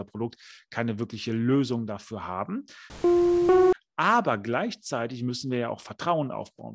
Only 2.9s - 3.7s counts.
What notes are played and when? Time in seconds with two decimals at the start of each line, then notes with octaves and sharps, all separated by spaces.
3.04 F4
3.49 F#4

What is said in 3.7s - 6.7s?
Aber gleichzeitig müssen wir ja auch Vertrauen aufbauen.